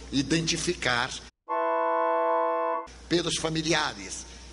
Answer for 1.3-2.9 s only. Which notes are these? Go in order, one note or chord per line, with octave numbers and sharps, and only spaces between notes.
E4 B4 A5 C6 C#6